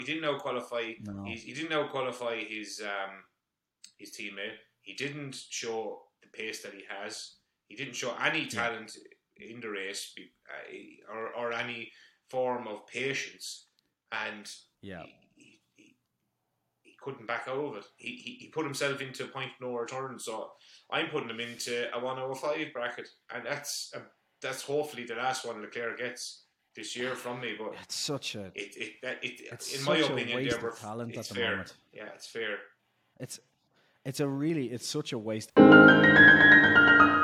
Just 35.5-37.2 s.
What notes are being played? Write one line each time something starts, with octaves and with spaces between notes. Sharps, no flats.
D#3 G#3 C4
F6
G6
A#6
G#6
G6
G#6
A#6
G6
F6
F6
D#6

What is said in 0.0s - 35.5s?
didn't out qualify. No. He, he didn't out qualify his um, his teammate. He didn't show the pace that he has. He didn't show any talent in the race uh, or or any form of patience. And Yeah. he couldn't back out of it. He, he, he put himself into a point no return. So I'm putting him into a 105 bracket, and that's a, that's hopefully the last one Leclerc gets this year from me. But It's such a it, it, that, it It's in my a opinion, waste were, of talent at the fair. moment. Yeah, it's fair. it's it's a really it's such a waste